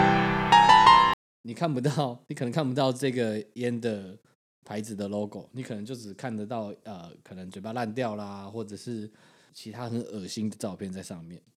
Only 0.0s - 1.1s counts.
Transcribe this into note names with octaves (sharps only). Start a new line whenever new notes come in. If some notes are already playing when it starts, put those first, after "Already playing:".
Already playing: C2 C3 E3 G3 G5 A5
G#5 A#5
A5 B5
A#5 C6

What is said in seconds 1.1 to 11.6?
你看不到，你可能看不到这个烟的 牌子的 logo，你可能就只看得到呃，可能嘴巴烂掉啦，或者是 其他很恶心的照片在上面。